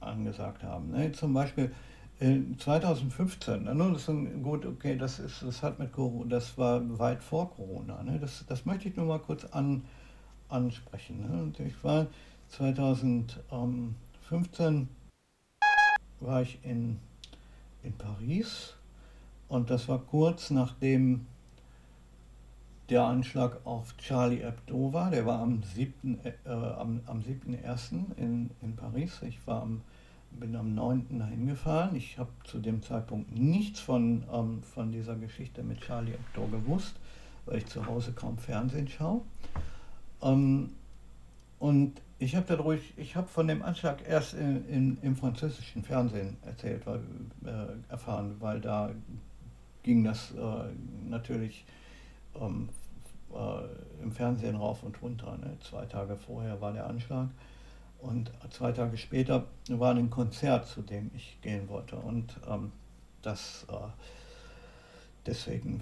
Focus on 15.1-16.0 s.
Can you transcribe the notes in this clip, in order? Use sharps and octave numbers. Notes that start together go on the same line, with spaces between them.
G#5
G#5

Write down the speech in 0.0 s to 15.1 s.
angesagt haben. Ne? Zum Beispiel 2015, ne? das gut, okay, das, ist, das hat mit Corona, das war weit vor Corona. Ne? Das, das möchte ich nur mal kurz an, ansprechen. Ne? Ich war 2015